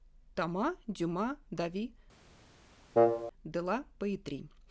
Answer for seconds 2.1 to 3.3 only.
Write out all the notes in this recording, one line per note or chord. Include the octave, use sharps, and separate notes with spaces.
A#2